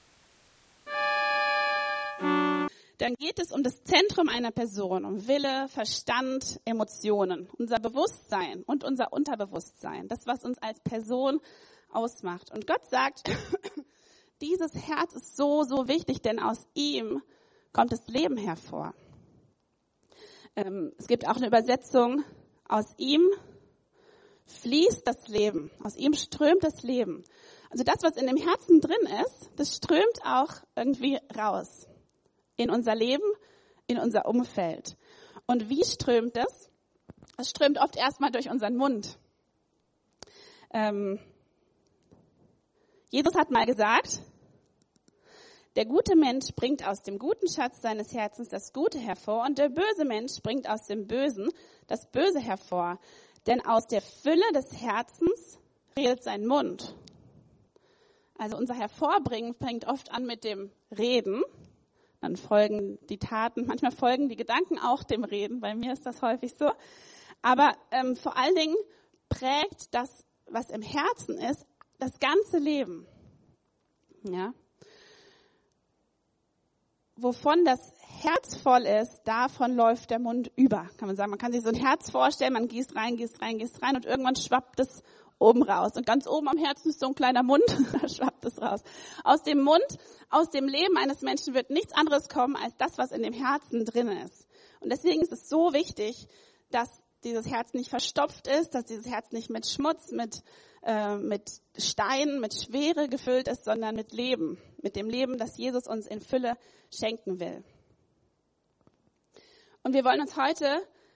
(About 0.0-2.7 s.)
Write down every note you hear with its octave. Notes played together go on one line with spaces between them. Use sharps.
D5 G#5
F#3 D4